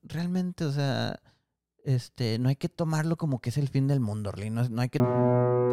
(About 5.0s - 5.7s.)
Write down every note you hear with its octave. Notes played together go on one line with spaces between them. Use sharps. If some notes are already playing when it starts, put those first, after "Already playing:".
Already playing: B2